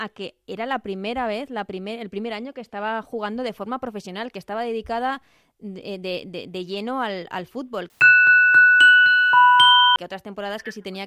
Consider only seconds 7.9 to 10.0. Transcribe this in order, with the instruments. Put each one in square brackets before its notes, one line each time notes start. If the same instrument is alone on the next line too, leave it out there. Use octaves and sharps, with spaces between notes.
[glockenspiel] F#6 E7
F#6
F#6
F#6 F#7
F#6
B5
F#6 G7